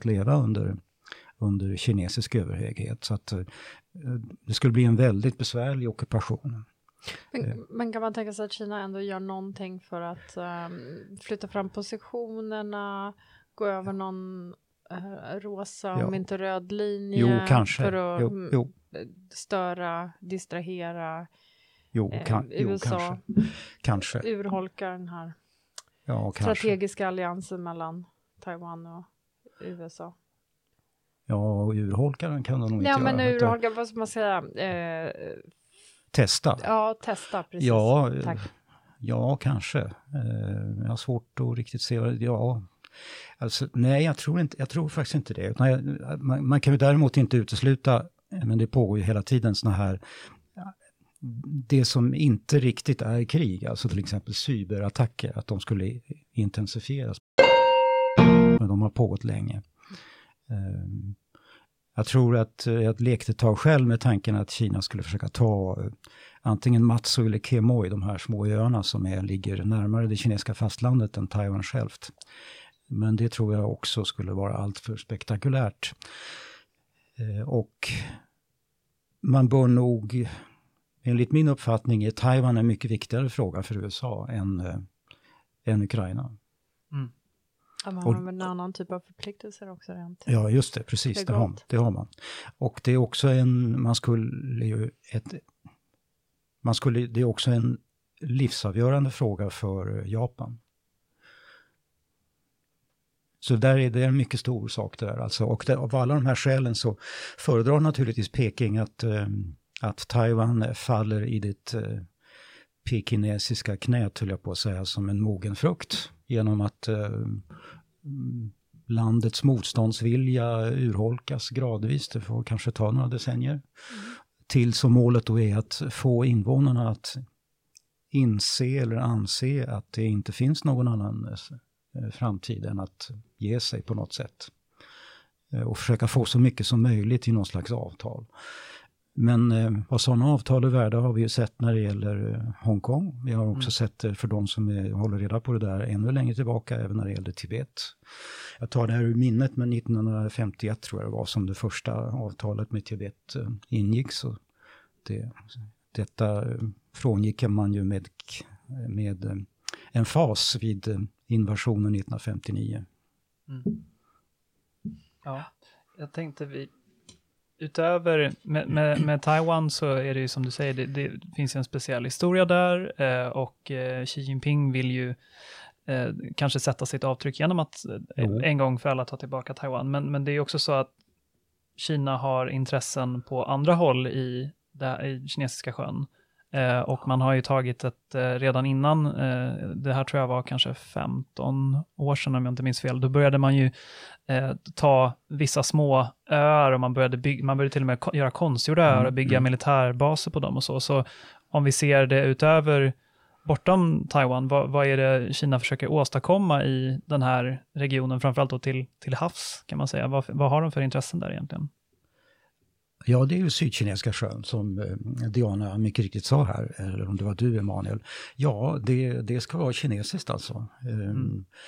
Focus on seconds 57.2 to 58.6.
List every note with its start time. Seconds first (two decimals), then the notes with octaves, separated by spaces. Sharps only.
57.39 C5 A#5
58.18 C2 F3 A#3 A#4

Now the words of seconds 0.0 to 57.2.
leva under, under kinesisk överhöghet. Så att det skulle bli en väldigt besvärlig ockupation. Men, men, kan man tänka sig att Kina ändå gör någonting för att um, flytta fram positionerna, gå över någon rosa, ja. om inte röd linje. Jo, kanske. För att jo, jo. störa, distrahera jo, eh, kan, eh, USA. Jo, kanske. kanske. Urholka den här ja, strategiska alliansen mellan Taiwan och USA. Ja, och urholka den kan de nog ja, inte men göra. Urholka, vad ska man säga? Eh, testa. Ja, testa, precis. Ja, Tack. ja kanske. Eh, jag har svårt att riktigt se. Ja, Alltså, nej, jag tror, inte, jag tror faktiskt inte det. Jag, man, man, kan ju däremot inte utesluta, men det pågår ju hela tiden sådana här det som inte riktigt är krig, alltså till exempel cyberattacker, att de skulle intensifieras,